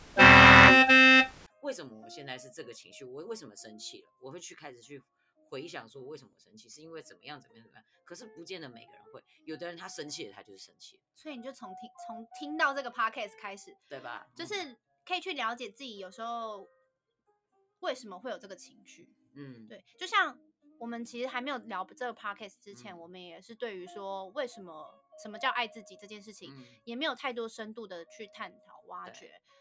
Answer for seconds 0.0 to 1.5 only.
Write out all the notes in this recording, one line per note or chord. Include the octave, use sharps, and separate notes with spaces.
E2 B2 G3 C4 C5
C4 C5